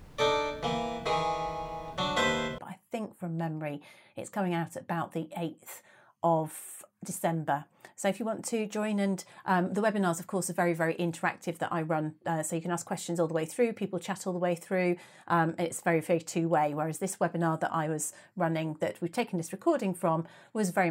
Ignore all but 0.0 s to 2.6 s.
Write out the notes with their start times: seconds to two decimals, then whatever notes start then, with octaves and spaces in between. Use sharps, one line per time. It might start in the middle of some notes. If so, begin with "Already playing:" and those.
0.19 D4 D#4 A4 D5
0.63 E3 A#3
1.06 D#3 E3 G#4
1.98 F#3 D4
2.17 D#2 B4 C5 E5 A5 C6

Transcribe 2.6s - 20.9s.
But I think from memory, it's coming out about the 8th of December. So if you want to join, and um, the webinars, of course, are very, very interactive that I run. Uh, so you can ask questions all the way through, people chat all the way through. Um, it's very, very two way. Whereas this webinar that I was running, that we've taken this recording from, was very